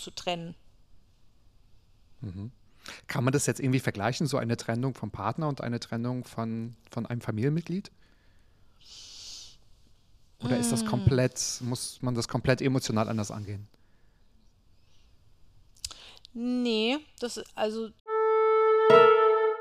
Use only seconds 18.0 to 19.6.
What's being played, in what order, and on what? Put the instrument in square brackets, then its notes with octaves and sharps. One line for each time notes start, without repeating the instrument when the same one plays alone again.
[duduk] A4
[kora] A#4 E5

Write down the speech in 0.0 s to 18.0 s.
zu trennen. Mhm. Kann man das jetzt irgendwie vergleichen, so eine Trennung vom Partner und eine Trennung von, von einem Familienmitglied? Oder ist das hm. komplett, muss man das komplett emotional anders angehen? Nee, das, also